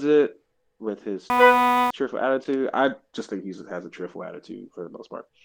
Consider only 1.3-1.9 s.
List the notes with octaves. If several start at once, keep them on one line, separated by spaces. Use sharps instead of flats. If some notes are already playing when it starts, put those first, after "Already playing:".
Already playing: B3
B4